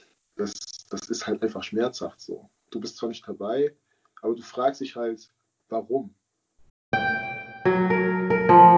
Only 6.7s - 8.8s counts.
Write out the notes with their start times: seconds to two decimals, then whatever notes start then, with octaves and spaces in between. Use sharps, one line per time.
6.93 G5
7.65 F#3
7.90 A#4
8.30 A#4
8.49 F3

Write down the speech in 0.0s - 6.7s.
das, das ist halt einfach schmerzhaft so. Du bist zwar nicht dabei, aber du fragst dich halt, warum?